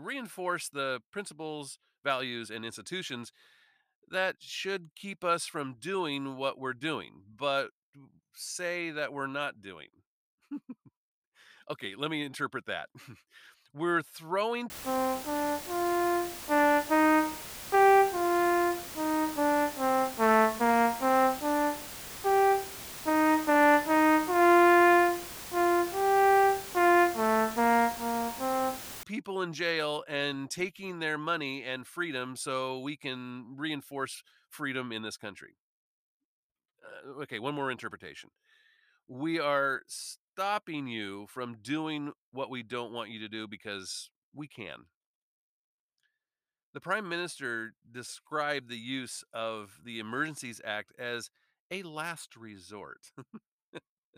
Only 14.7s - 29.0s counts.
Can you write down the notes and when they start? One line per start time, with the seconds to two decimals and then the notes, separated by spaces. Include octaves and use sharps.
14.86 C4
15.27 D4
15.68 F4
16.50 D4
16.91 D#4
17.73 G4
18.14 F4
18.97 D#4
19.38 D4
19.78 C4
20.19 A3
20.60 A#3
21.02 C4
21.42 D4
22.25 G4
23.07 D#4
23.48 D4
23.88 D#4
24.30 F4
25.53 F4
25.94 G4
26.75 F4
27.17 A3
27.57 A#3
28.00 A#3
28.40 C4